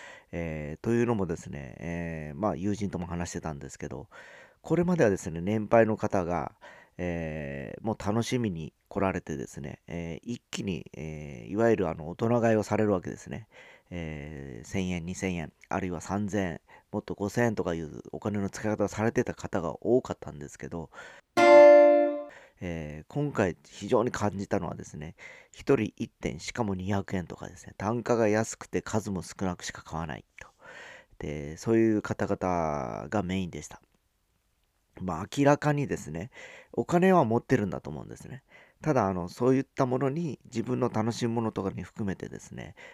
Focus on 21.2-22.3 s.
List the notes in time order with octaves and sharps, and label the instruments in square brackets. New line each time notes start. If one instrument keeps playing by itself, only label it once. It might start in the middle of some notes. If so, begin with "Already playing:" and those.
[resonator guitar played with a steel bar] D4 F4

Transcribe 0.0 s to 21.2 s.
えー、というのもですね、えー、まあ友人とも話してたんですけど、これまではですね、年配の方が、えー、もう楽しみに来られてですね、え一気に、えいわゆるあの大人買いをされるわけですね。えー、1000円、2000円、あるいは3000円、もっと5000円とかいうお金の使い方をされてた方が多かったんですけど、